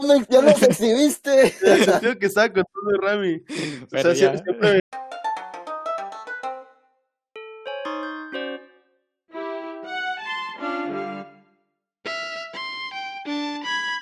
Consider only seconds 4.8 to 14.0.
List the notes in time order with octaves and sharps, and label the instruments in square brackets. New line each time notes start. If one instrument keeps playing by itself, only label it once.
[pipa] C4
F5
A5
F#3
F3
D#4
E5
G3
A3
B4
C4
[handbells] A4
C5 C#5 G#5
D#4 C6 C#6 D#6 A6
G6
C#4 F#4 C5 D5
[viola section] E4 G4
F#5
A5 C6
C#4 D4 F4 F5
D3 G3 F5
[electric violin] E5 F6
C6
G5
D4 A5
B5 G#6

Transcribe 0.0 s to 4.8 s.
me, ya nos exhibiste. Creo que estaba contando Rami. o sea, siempre, me